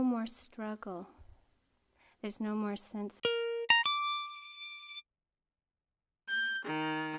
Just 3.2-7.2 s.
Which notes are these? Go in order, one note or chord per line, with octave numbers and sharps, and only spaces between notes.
A#4
A#5
D6
G6
D#3